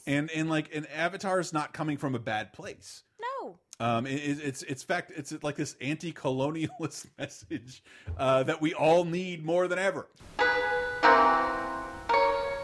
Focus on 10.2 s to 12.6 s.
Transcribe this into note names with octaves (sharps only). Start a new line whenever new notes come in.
G#4 B4
E3 A#3 C4 F#4
A#4 C#5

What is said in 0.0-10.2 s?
And and like an Avatar is not coming from a bad place. No. Um, it, it- it's it's fact it's like this anti-colonialist message uh, that we all need more than ever.